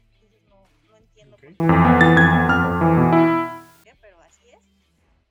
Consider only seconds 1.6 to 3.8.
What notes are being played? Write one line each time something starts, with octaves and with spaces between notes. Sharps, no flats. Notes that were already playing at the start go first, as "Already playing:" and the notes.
Already playing: E3
F2
B3
E3 A6
F2 G#6
B3
F2 F6
F2
E3
B2
E4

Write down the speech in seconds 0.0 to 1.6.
Entonces no, no entiendo por Ok.